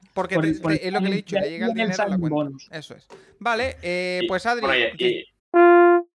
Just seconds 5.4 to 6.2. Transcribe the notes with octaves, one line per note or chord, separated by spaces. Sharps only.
F4